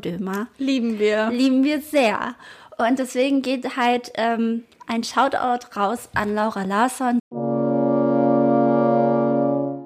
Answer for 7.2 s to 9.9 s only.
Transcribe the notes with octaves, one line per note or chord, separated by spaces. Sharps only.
C#3 A#3 C#4 F4 D5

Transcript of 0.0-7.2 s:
Dömer. Lieben wir. Lieben wir sehr. Und deswegen geht halt ähm, ein Shoutout raus an Laura Larsson.